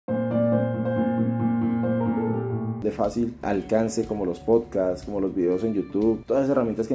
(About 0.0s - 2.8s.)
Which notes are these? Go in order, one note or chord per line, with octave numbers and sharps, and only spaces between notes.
A#2 C5
A#2 D5
A#2 C5
A#2
C5
A#2
A#2
A#2
A#2
A#2 C5
A#4
A#2
A4
A#2
G4
A2